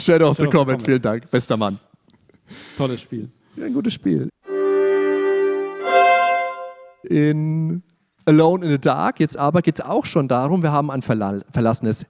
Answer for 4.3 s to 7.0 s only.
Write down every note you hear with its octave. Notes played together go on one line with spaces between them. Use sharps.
F3 D4 G4
C5 F5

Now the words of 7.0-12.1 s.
In Alone in the Dark, jetzt aber geht es auch schon darum, wir haben ein verlassenes